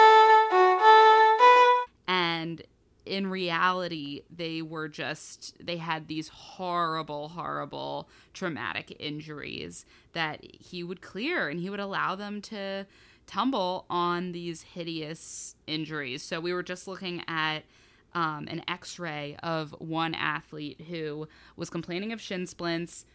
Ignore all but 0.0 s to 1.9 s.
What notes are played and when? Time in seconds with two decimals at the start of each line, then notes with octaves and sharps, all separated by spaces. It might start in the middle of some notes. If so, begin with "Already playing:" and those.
Already playing: A4
0.51 F#4
0.81 A4
1.40 B4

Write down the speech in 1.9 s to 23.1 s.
And in reality, they were just, they had these horrible, horrible traumatic injuries that he would clear and he would allow them to tumble on these hideous injuries. So we were just looking at um, an x ray of one athlete who was complaining of shin splints.